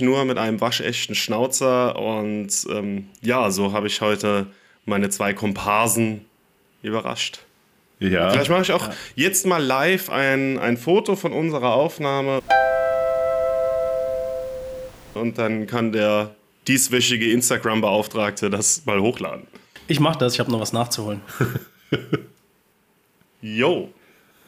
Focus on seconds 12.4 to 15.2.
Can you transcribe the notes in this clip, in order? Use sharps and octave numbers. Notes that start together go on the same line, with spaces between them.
C5 E5 G5